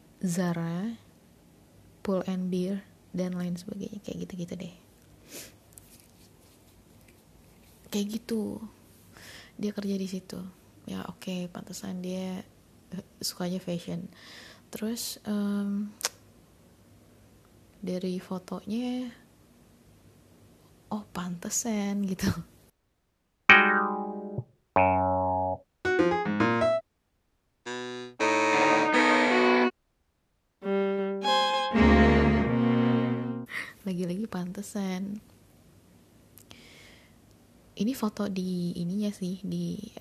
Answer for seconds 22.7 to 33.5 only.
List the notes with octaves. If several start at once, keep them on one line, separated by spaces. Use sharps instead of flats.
G3 G#3 D#4 F#4 F#5 G5
F#2
F#4
F3
G#4
G#2
A#2
E5
B2
A2 D#4
D#2 D3
D#3 B3 A4
F#4
G3
C5 G#5
D2 G#3 A#3 C4
B2 A#3 C4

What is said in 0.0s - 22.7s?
Zara, Pull and Bear dan lain sebagainya kayak gitu-gitu deh. Kayak gitu. Dia kerja di situ. Ya oke, okay, pantesan dia eh, sukanya fashion. Terus um, dari fotonya oh pantesan gitu.